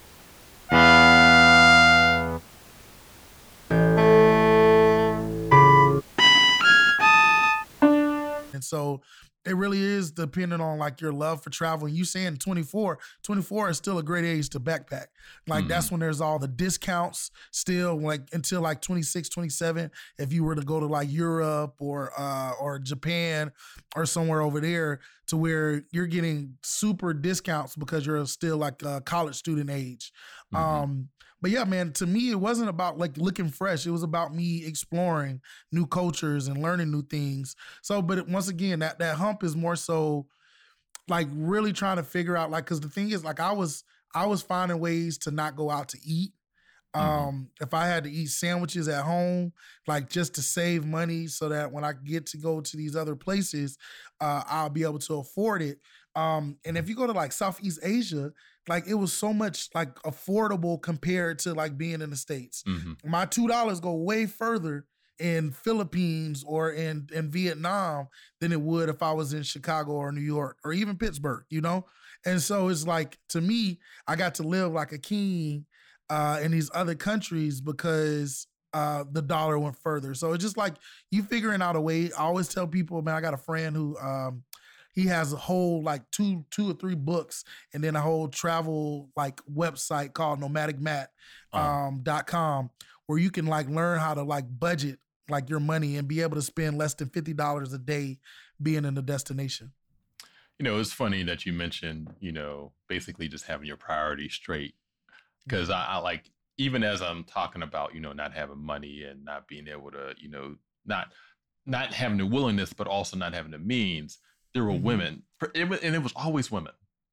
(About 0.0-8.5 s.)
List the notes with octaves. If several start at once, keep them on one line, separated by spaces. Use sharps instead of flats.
E2 E3 B3 F5
A1 G6
A3
C#3 F4 B5 D6
B5
F6 G#6
A5 D#6
D4